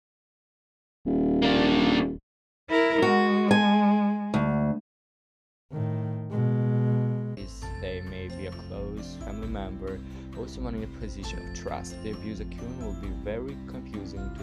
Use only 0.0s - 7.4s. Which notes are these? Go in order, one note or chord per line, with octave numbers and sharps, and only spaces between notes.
D#1
A#3 D4
E4 A#4
G#3 F#4
G#5
D2
A2 D#3
B2 G#3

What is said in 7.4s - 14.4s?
is, they may be a close family member or someone in a position of trust. The abuse occurring will be very confusing to